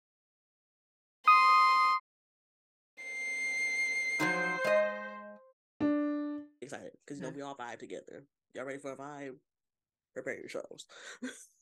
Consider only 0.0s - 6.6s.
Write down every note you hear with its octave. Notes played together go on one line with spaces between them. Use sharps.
C6 D#6
C7
F3 F#3 D#4 C5
G#3 D#5
D4